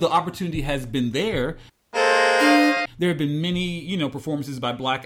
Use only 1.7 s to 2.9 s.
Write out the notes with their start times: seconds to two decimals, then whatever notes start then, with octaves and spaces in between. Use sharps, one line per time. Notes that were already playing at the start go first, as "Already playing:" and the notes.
1.95 G#3 A#3 A4 C5
2.40 D4 D#5 F5